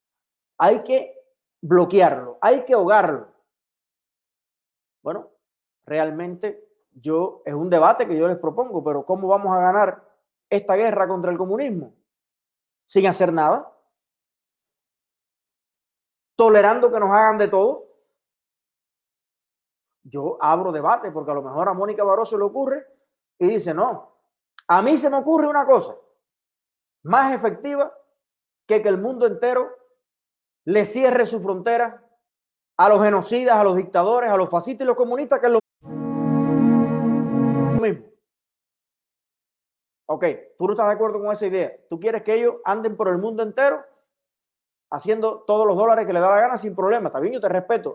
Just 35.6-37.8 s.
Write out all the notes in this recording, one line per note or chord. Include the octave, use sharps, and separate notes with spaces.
D#3 A#3 C#4
C#3 E3 A#3 C#4